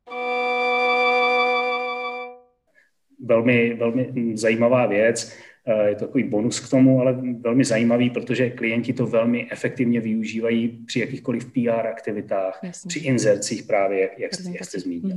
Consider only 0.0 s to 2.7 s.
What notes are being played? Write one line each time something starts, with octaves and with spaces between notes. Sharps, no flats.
B3 D6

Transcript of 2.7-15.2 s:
velmi, velmi zajímavá věc. Eh, je to takový bonus k tomu, ale velmi zajímavý, protože klienti to velmi efektivně využívají při jakýchkoliv PR aktivitách, Jasně. při inzercích právě, jak, jak, jak jste zmínil.